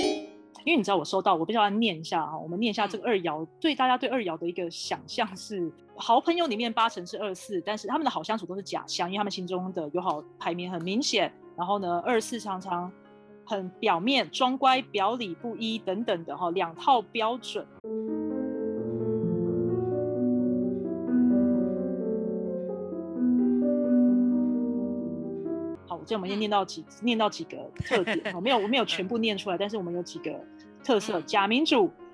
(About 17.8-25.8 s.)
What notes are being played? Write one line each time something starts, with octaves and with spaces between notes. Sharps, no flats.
A3
D#4
C4
A3
A#2
A3
F3
A#2
F#4
D4
B3
F#3
G4
E4
B3
G3
F#3
C4
A3
F#3
C5
G#4
E4
B3
G4
D4
B3
G3
D#4
A#3
G3
E3
G4
E4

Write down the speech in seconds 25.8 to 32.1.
好，这我们先念到几、念到几个特点， 我没有我没有全部念出来，但是我们有几个特色：嗯假民主、